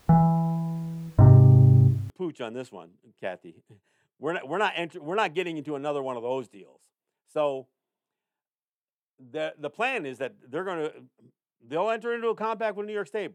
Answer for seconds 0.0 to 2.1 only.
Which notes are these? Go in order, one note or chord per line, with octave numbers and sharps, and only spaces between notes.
E3
G#2 C3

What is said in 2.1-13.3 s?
pooch on this one, Kathy. We're not we're not enter, we're not getting into another one of those deals. So the the plan is that they're going to they'll enter into a compact with New York State,